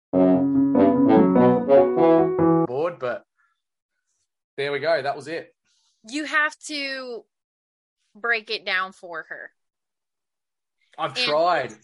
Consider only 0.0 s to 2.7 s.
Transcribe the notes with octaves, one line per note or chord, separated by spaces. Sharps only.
F#2 C#3
C#3
C#3
G2 B3
C#3
A2
F#3
B2 B3
B3
C#3
F#4
E3 F#4
F#4
E3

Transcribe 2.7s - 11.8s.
board. But there we go. That was it. You have to break it down for her. I've And- tried.